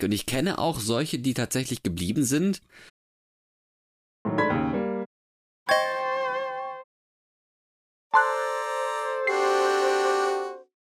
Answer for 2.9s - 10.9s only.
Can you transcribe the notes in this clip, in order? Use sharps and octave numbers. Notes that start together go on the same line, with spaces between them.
A2 D#3 F#3
G#2 A3 D4 B5 G#6 B6
D#2 C#3
G3 A#3
C5 D#5 G5 C#6 G#6 A6
A4 C5 D5 A5 A#5 C6 F#6
C4 D4 F#4 G4 C7